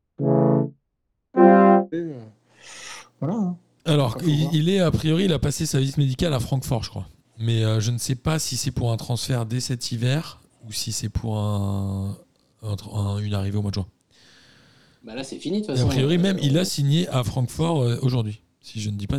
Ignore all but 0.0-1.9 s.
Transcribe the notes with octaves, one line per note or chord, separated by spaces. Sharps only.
C#3 E3 A3
G3 C4 F4